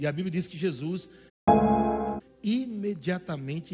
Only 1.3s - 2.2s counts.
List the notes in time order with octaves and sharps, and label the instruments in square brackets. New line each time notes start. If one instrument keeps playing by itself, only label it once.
[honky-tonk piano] C#2 A3 F5 G#5